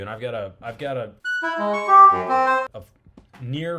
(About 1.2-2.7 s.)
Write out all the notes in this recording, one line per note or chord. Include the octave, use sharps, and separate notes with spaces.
F#6
E4
G#3
C#6
G4
F#2
C4
C5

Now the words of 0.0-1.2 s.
and I've got a I've got a,